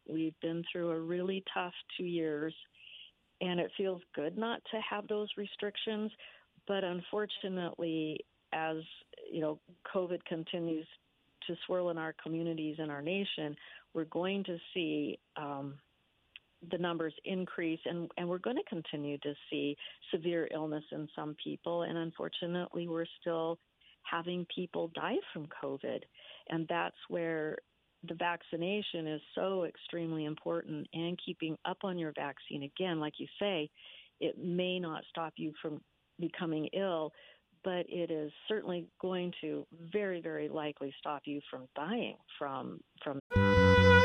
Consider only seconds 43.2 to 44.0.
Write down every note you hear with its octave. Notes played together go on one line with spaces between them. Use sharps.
G2 B4
F#2
F#2